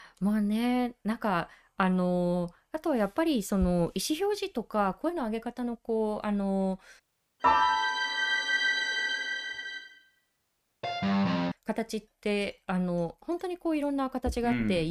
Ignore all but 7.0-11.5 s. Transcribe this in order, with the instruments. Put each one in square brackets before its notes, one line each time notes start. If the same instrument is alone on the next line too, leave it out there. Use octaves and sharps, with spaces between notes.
[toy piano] E5 B5 [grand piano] A5 D6 E6 [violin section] G6 B6
[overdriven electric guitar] F5
G2
F2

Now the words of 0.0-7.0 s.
まあね、なんか、あのーあとはやっぱりその意思表示とか声の上げ方のこう、あのー